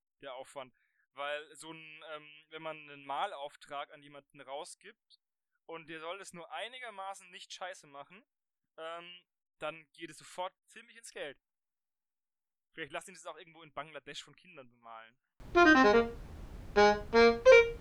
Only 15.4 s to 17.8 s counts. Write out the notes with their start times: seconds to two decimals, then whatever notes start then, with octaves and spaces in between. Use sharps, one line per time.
15.57 F4
15.65 D#4
15.75 C4
15.84 G#3
15.94 A#3
16.78 G#3
17.15 A#3
17.47 C5
17.52 A#4